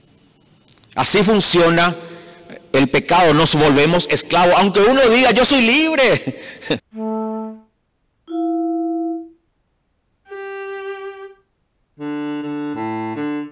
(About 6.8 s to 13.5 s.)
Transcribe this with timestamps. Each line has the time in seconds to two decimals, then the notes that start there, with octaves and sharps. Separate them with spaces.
6.93 A3
8.28 E4 F4 F5
10.29 G4
12.00 D3
12.42 D3
12.75 A2
13.16 D3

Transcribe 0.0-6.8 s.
Así funciona el pecado, nos volvemos esclavos. Aunque uno diga, yo soy libre.